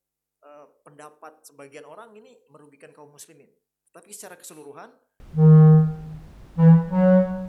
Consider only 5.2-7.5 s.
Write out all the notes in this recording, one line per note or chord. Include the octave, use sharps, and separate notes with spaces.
D#3
E3
F#3